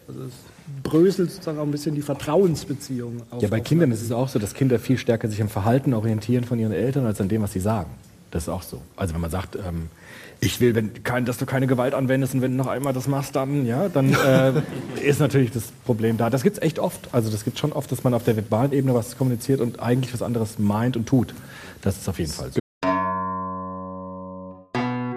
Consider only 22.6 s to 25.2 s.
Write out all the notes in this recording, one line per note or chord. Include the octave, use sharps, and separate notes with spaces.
F#2
B2